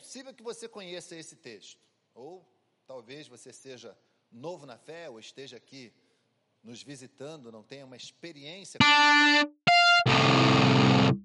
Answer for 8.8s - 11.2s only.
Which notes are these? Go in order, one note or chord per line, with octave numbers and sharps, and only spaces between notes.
D4
F5
C2 A2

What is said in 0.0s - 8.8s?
possível que você conheça esse texto. Ou talvez você seja novo na fé ou esteja aqui nos visitando, não tenha uma experiência